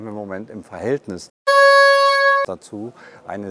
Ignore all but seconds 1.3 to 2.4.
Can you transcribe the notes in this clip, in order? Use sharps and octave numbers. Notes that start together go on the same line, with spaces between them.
C#5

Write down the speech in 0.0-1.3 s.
wir im Moment im Verhältnis